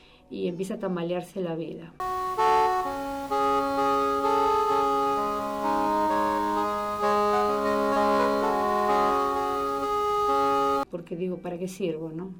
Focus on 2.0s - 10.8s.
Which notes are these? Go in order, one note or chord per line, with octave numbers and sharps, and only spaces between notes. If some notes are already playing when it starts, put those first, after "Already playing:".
Already playing: F#4
F#4 A4
C#4
C#4 G#4
G#4
G#4 A4
C#4
G#3
D#4
G#3 C#5
G#4
G#3 C#5
F#5
C#4
D#5
C#5
G#3 D#5
B4
F#4 A4
C#4 G#4
G#4
G#4
C#4